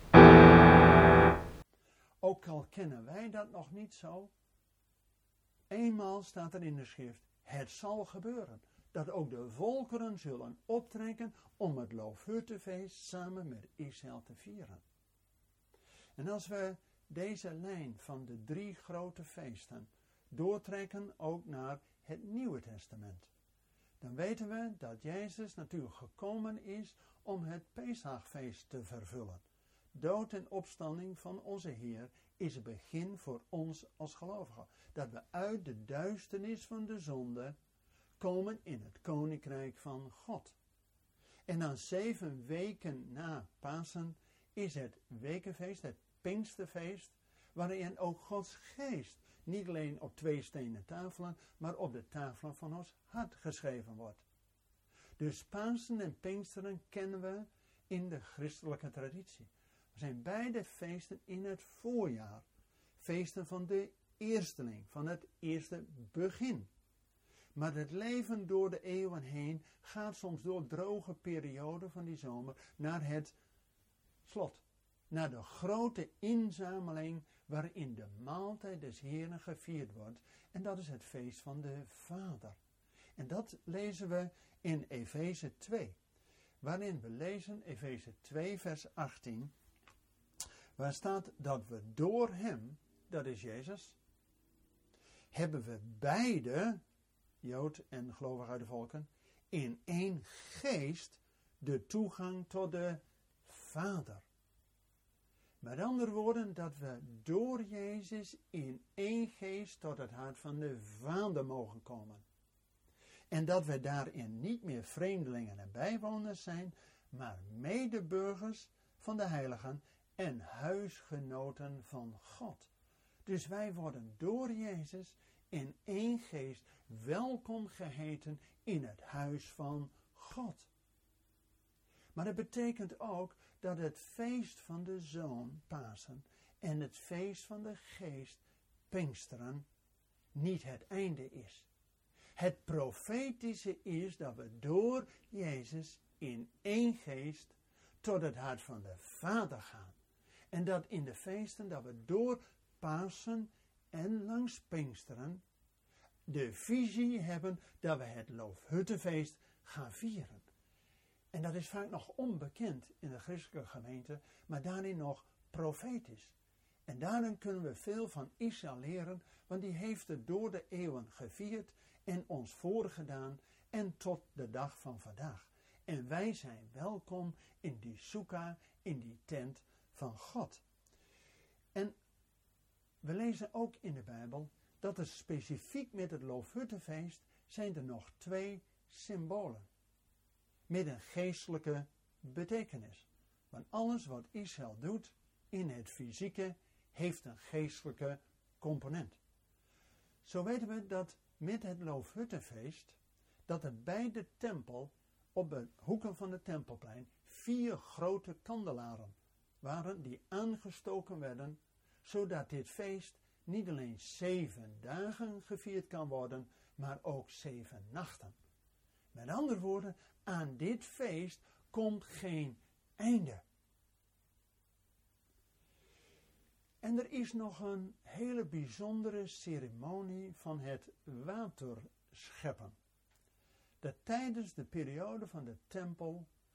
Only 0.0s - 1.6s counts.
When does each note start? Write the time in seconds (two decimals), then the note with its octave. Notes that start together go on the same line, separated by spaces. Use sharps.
0.14 A#1 E2 E3 B3 G4 A4